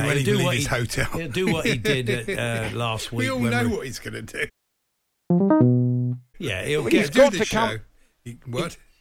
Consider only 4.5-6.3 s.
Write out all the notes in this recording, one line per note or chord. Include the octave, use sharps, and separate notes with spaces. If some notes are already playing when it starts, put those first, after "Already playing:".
F3
G3
D#4
B2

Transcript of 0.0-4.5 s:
Won't He'll even do leave what his he, hotel. He'll do what he did at, uh, last week. we all know we- what he's going to do.